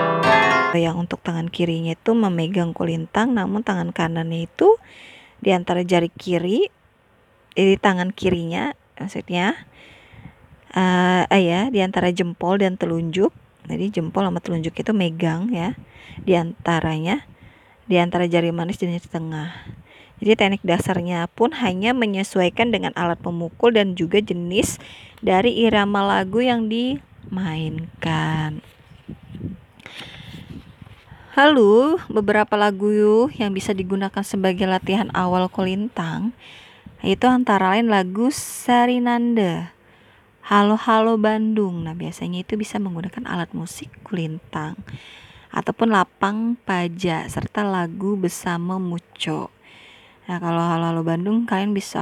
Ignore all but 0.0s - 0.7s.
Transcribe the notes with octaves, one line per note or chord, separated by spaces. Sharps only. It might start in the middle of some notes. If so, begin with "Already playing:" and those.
Already playing: C#3 E3 G3
C3 E3 A3 G4
G#4
F#4
F4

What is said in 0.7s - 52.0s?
yang untuk tangan kirinya itu memegang kulintang, namun tangan kanannya itu di antara jari kiri di tangan kirinya maksudnya uh, ya di antara jempol dan telunjuk jadi jempol sama telunjuk itu megang ya di antaranya di antara jari manis dan jari tengah jadi teknik dasarnya pun hanya menyesuaikan dengan alat pemukul dan juga jenis dari irama lagu yang dimainkan. Lalu, beberapa lagu yang bisa digunakan sebagai latihan awal kolintang itu antara lain lagu Sarinanda Halo Halo Bandung. Nah biasanya itu bisa menggunakan alat musik kulintang ataupun lapang paja serta lagu bersama muco. Nah kalau Halo Halo Bandung kalian bisa